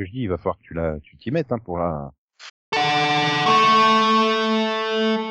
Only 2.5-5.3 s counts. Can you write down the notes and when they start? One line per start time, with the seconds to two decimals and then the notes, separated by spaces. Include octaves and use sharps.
2.73 A4 F#5
3.46 A3 A4